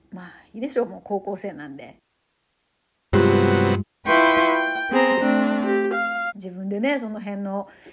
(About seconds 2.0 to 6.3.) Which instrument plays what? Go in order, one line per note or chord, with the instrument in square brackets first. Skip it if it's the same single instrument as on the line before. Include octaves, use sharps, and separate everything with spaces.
[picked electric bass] G2 G#3 [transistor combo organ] C3 F#3 B3 [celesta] F4 G4 B4
[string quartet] E4 F4 B4 G5 C6 C#6
G5
B3 C4 G#4 C5 A#5
A3 C4 D4
G4
F5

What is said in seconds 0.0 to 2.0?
まあ、いいでしょう。もう高校生なんで。